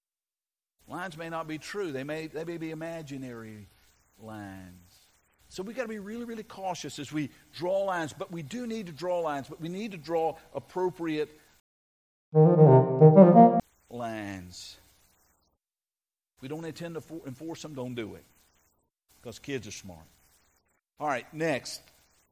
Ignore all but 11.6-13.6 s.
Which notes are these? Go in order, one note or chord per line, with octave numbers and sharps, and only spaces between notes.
D#3
F3
D#3
C3
D#3
G3
F3
A#3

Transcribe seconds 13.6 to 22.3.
lines. If we don't intend to enforce them, don't do it. Because kids are smart. All right, next.